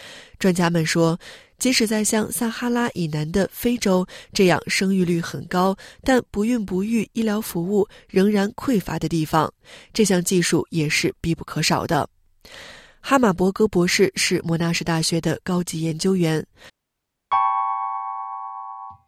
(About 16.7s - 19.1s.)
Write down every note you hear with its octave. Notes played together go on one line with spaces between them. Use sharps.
G5 A5 B5 C#6